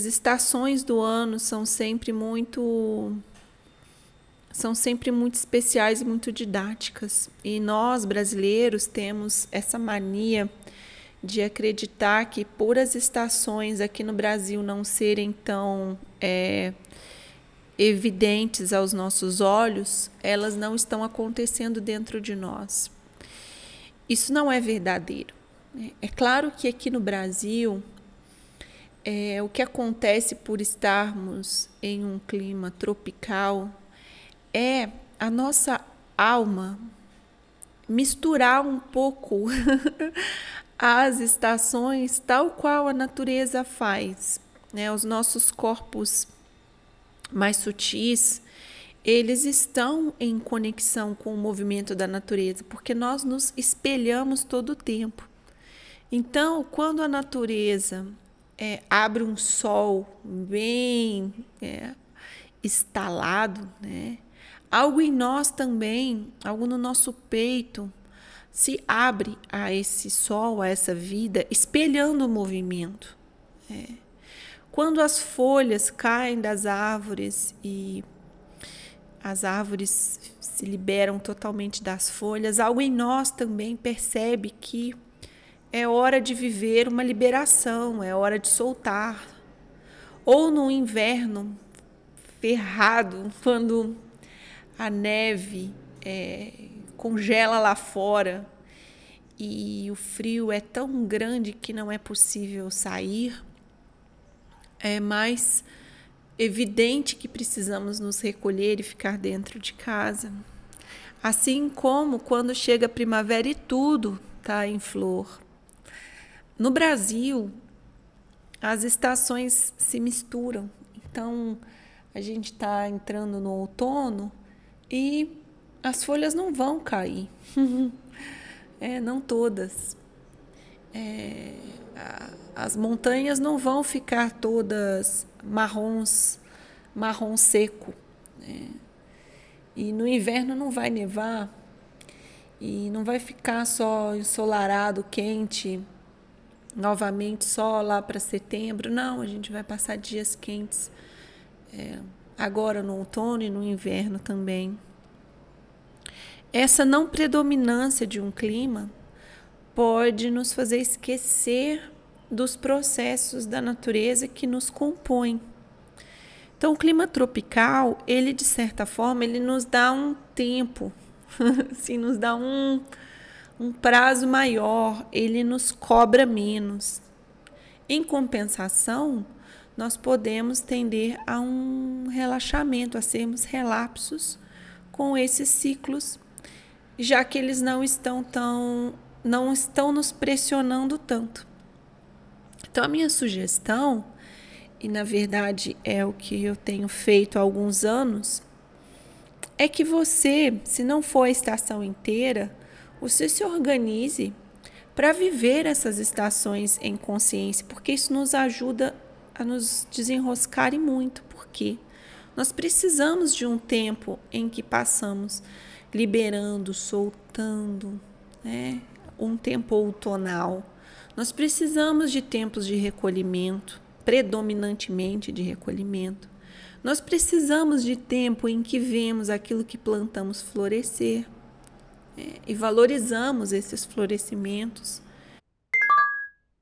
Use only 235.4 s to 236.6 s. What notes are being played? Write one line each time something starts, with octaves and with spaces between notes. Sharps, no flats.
C7
G#6
D6
G#6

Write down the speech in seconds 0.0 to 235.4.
estações do ano são sempre muito são sempre muito especiais e muito didáticas. E nós brasileiros temos essa mania de acreditar que por as estações aqui no Brasil não serem tão é, evidentes aos nossos olhos, elas não estão acontecendo dentro de nós. Isso não é verdadeiro. É claro que aqui no Brasil, é, o que acontece por estarmos em um clima tropical é a nossa alma misturar um pouco as estações tal qual a natureza faz. Né? Os nossos corpos mais sutis, eles estão em conexão com o movimento da natureza, porque nós nos espelhamos todo o tempo. Então, quando a natureza é, abre um sol bem é, instalado, né? algo em nós também, algo no nosso peito, se abre a esse sol, a essa vida, espelhando o movimento. É. Quando as folhas caem das árvores e as árvores se liberam totalmente das folhas, algo em nós também percebe que é hora de viver uma liberação, é hora de soltar. Ou no inverno ferrado, quando a neve é, congela lá fora e o frio é tão grande que não é possível sair, é mais evidente que precisamos nos recolher e ficar dentro de casa. Assim como quando chega a primavera e tudo está em flor. No Brasil, as estações se misturam. Então, a gente está entrando no outono e as folhas não vão cair. é, não todas. É, as montanhas não vão ficar todas marrons, marrom seco. Né? E no inverno não vai nevar e não vai ficar só ensolarado, quente, novamente só lá para setembro. Não, a gente vai passar dias quentes é, agora no outono e no inverno também. Essa não predominância de um clima pode nos fazer esquecer dos processos da natureza que nos compõem. Então, o clima tropical, ele de certa forma, ele nos dá um tempo, assim, nos dá um, um prazo maior, ele nos cobra menos. Em compensação, nós podemos tender a um relaxamento, a sermos relapsos com esses ciclos já que eles não estão tão não estão nos pressionando tanto. Então a minha sugestão, e na verdade é o que eu tenho feito há alguns anos, é que você, se não for a estação inteira, você se organize para viver essas estações em consciência, porque isso nos ajuda a nos desenroscar e muito, porque nós precisamos de um tempo em que passamos liberando, soltando, né? um tempo outonal. Nós precisamos de tempos de recolhimento, predominantemente de recolhimento. Nós precisamos de tempo em que vemos aquilo que plantamos florescer é, e valorizamos esses florescimentos.